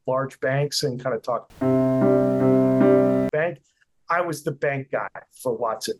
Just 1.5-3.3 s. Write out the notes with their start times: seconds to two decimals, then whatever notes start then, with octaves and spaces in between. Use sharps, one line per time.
1.61 C3
2.01 G3
2.40 C3
2.81 G3